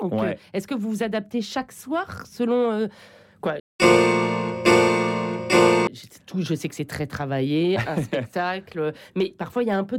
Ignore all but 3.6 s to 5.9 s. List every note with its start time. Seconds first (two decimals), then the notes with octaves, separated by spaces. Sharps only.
3.80 A#2 F3 A3 D4 F#4
4.65 A#2 F3 A3 D4 F#4
5.50 A#2 F3 A3 D4 F#4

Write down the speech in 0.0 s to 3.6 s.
Donc, euh, est-ce que vous vous adaptez chaque soir selon quoi?